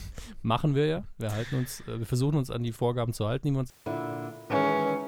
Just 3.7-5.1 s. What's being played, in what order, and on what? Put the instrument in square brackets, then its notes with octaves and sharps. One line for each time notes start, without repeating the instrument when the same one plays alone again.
[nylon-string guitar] A#2 D3 E4
[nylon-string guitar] D#3 E3 G#3 [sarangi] C#4